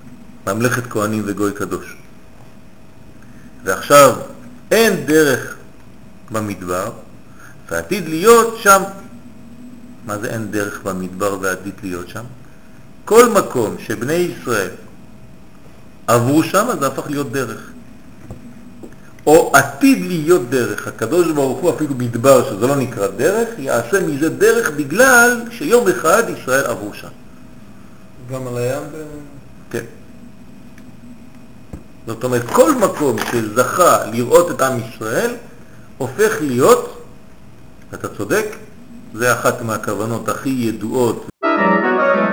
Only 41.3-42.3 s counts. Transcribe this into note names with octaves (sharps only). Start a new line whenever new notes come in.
D4 E4 G4 A#4 D#5 E5
E2 F#3 G#3 D5 A#5
B3 F#4 C#5
C#5 D#5 F5
E3 F#3 G#3 A3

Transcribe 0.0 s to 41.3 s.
ממלכת כהנים וגוי קדוש. ועכשיו אין דרך במדבר ועתיד להיות שם. מה זה אין דרך במדבר ועתיד להיות שם? כל מקום שבני ישראל עברו שם, זה הפך להיות דרך. או עתיד להיות דרך. הקדוש ברוך הוא אפילו מדבר, שזה לא נקרא דרך, יעשה מזה דרך בגלל שיום אחד ישראל עברו שם. גם על הים ב... כן. זאת אומרת, כל מקום שזכה לראות את עם ישראל, הופך להיות, אתה צודק, זה אחת מהכוונות הכי ידועות